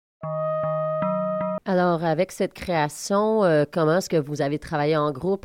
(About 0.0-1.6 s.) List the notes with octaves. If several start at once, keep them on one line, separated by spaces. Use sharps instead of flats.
D#3 D#5
D#3
F#3
F#3